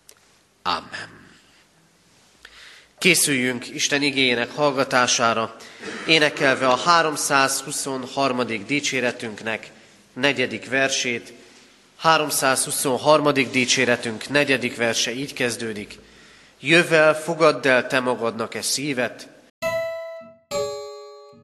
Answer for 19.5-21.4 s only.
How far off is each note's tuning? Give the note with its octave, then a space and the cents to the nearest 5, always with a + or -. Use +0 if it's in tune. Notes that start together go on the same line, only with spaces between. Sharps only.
E5 +0 B5 +30
G#4 +0 D5 -45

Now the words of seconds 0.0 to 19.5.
Amen. Készüljünk Isten igényének hallgatására, énekelve a 323. dicséretünknek negyedik versét. 323. dicséretünk negyedik verse így kezdődik. Jövel, fogadd el te magadnak e szívet,